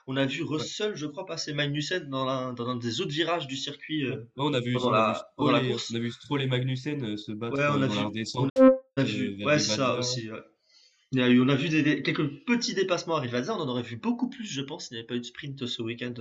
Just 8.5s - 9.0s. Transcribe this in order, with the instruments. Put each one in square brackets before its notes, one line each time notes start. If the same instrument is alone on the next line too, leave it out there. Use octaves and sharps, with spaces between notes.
[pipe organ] C4